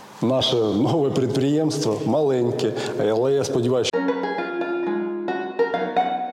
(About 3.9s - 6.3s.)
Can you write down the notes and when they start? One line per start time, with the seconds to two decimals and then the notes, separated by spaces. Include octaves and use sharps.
3.93 F#3 C#4 A#4
4.08 B4
4.23 G#4
4.38 F4
4.61 F4
4.83 G#3 D#4
5.28 F#4
5.59 A#4
5.74 F#3 B3 D#4 F5
5.96 F#5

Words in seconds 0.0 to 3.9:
Наше нове підприємство маленьке, але я сподіваюся,